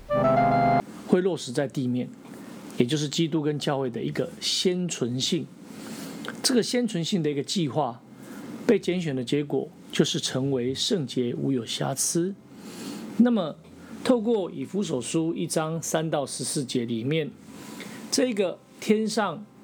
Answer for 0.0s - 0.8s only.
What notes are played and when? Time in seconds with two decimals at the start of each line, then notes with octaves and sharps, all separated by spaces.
0.09 C3 D#3 G#3 B3 D5
0.23 E5
0.36 F5
0.49 F5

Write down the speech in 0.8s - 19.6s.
会落实在地面。也就是基督跟教会的一个先存性，这个先存性的一个计划被拣选的结果，就是成为圣洁无有瑕疵。那么，透过以弗所书一章三到十四节里面，这个天上